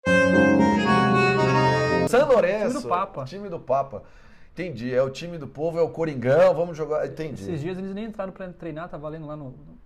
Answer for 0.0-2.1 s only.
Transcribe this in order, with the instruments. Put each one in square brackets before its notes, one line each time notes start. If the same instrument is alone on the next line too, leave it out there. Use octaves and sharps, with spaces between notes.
[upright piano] F#2 [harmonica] C5
[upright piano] C#3 G#3 D#4 F#4 [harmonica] C5
[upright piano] C#2 [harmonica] A#4
[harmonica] G#4
[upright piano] C3 F3 G#3 [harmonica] F#4
[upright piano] C2 [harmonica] F#4
[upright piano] C3 F3 [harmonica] D#4
[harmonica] C#4
D#4
[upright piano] F2
C3 F3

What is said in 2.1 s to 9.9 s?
São Lourenço. Time do Papa. Time do Papa. Entendi. É o time do povo, é o Coringão, vamos jogar. Entendi. Esses dias eles nem entraram pra treinar, tá valendo lá no,